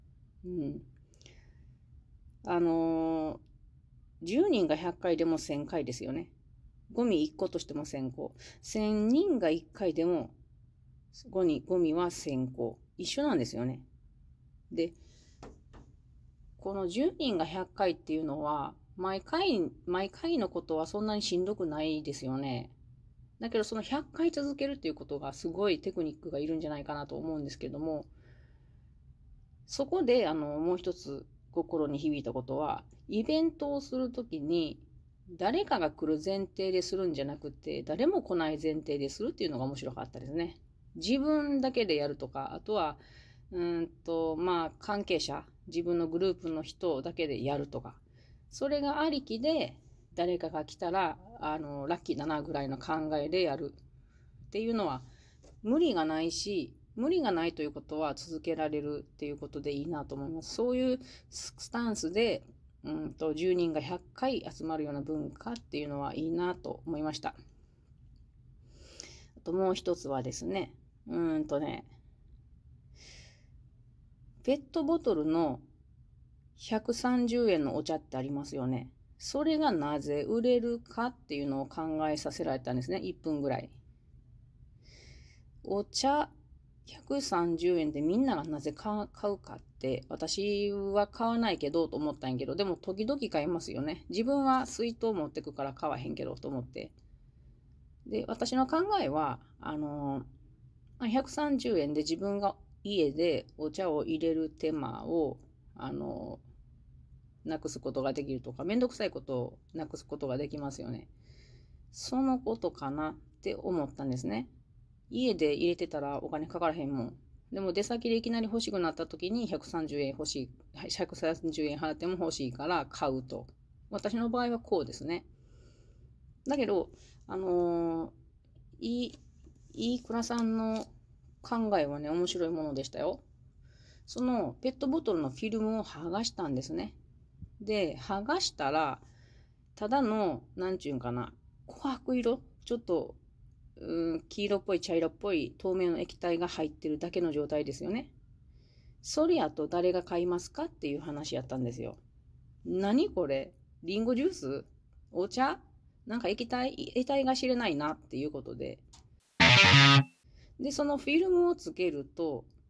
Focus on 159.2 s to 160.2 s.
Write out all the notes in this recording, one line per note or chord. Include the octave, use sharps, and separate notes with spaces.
E2
B2
G3
F#2
C#3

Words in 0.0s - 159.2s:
うん。あのー、10人が100回でも1000回ですよね。ゴミ1個としても1000個。1000人が1回でも ゴミゴミは1000個。一緒なんですよね。で、この10人が100回っていうのは、毎回、毎回のことはそんなにしんどくないですよね。だけどその100回続けるっていうことがすごいテクニックがいるんじゃないかなと思うんですけども、そこで、あの、もう一つ心に響いたことは、イベントをするときに、誰かが来る前提でするんじゃなくて、誰も来ない前提でするっていうのが面白かったですね。自分だけでやるとか、あとは、うんと、まあ、関係者、自分のグループの人だけでやるとか、それがありきで、誰かが来たら、あの、ラッキーだなぐらいの考えでやるっていうのは、無理がないし、無理がないということは続けられるっていうことでいいなと思います。そういうスタンスで、うんと、10人が100回集まるような文化っていうのはいいなと思いました。あともう一つはですね、うんとね、ペットボトルの 130円のお茶ってありますよね。それがなぜ売れるかっていうのを考えさせられたんですね。1分ぐらい。お茶 130円でみんながなぜ買う かって、私は買わないけどと思ったんやけど、でも時々買いますよね。自分は水筒持ってくから買わへんけどと思って。で、私の考えは、あの、130円で自分が家でお茶を入れる手間を、あの、なくすことができるとか、めんどくさいことをなくすことができますよね。そのことかなって思ったんですね。家で入れてたらお金かからへんもん。でも出先でいきなり欲しくなった時に130円欲しい、130円払っても欲しいから買うと。私の場合はこうですね。だけど、あのー、いい、いくらさんの考えはね、面白いものでしたよ。そのペットボトルのフィルムを剥がしたんですね。で、剥がしたら、ただの、なんちゅうんかな、琥珀色ちょっと、うん、黄色っぽい茶色っぽい透明の液体が入ってるだけの状態ですよね。それやと誰が買いますかっていう話やったんですよ。何これリンゴジュースお茶なんか液体、液体が知れないなっていうことで。